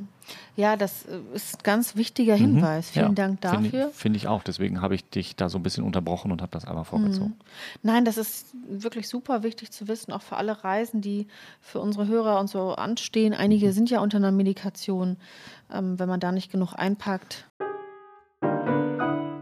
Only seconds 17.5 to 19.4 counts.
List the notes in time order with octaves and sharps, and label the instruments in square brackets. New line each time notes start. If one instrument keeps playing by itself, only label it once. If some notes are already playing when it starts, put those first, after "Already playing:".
[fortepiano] G4 G#4
D3 D#3 G3 A#3 F4
D3 A#3 B3
D3 E4 F#5 D#6 F#6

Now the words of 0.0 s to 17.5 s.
Ja, das äh, ist ein ganz wichtiger Hinweis. Vielen Mhm. Ja, Dank dafür. Finde ich auch. Deswegen habe ich dich da so ein bisschen unterbrochen und habe das einmal vorgezogen. Nein, das ist wirklich super wichtig zu wissen, auch für alle Reisen, die für unsere Hörer und so anstehen. Einige sind ja unter einer Medikation, ähm, wenn man da nicht genug einpackt.